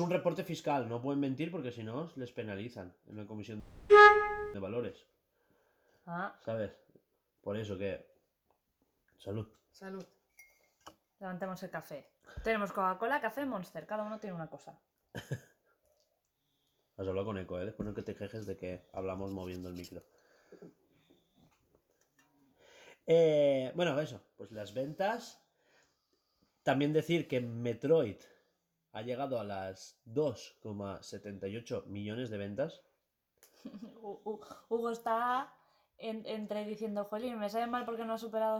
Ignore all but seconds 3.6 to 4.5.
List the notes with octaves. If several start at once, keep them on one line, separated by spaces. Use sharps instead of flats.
G#4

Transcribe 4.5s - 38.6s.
de valores, Ah, ¿sabes? Por eso que... Salud. Salud. levantemos el café. Tenemos Coca-Cola, café, Monster. Cada uno tiene una cosa. Has hablado con Eco, ¿eh? Después no que te quejes de que hablamos moviendo el micro. Eh, bueno, eso, pues las ventas. También decir que Metroid ha llegado a las 2,78 millones de ventas. Hu- Hu- Hugo está en- entre diciendo, jolín, me sabe mal porque no ha superado